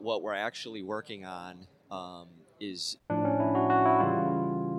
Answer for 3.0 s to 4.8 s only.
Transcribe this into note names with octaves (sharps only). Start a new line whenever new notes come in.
A2 F3 D4
C#4
E4
F#4
F#4
E4
C#3 E3 G3 F4